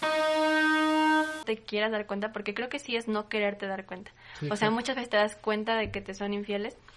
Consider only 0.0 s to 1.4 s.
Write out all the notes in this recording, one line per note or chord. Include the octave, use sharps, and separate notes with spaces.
D#4 D#5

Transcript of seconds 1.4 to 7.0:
te quieras dar cuenta, porque creo que sí es no quererte dar cuenta. Sí, o sea, muchas veces te das cuenta de que te son infieles,